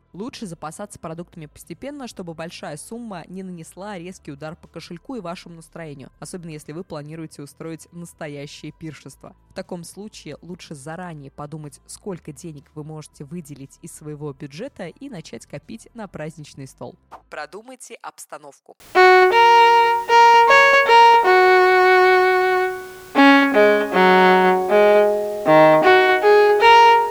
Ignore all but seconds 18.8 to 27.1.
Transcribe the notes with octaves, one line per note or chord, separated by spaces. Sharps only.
F#4
A#4
A#4
C#5
A#4
F#4
C#4
G#3
F#3
G#3
D#3
F#4
G#4
A#4